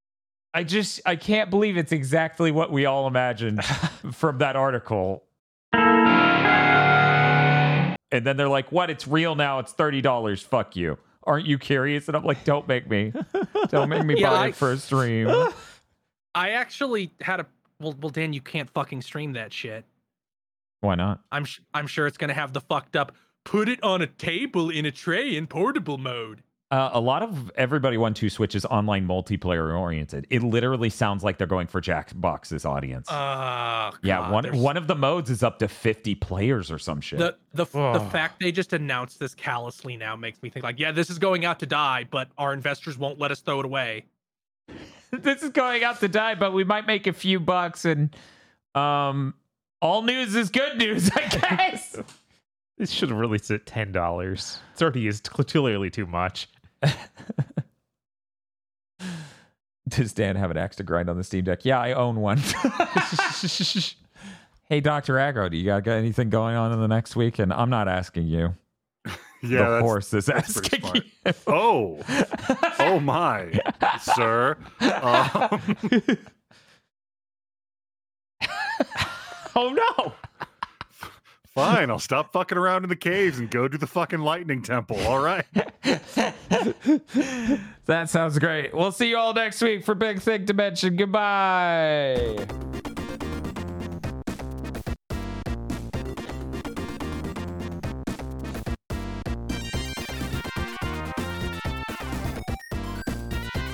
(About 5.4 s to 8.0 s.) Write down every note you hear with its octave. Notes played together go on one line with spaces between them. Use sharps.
A#3 E4 A4
D3 F#3 F5
G#4 F5 F#5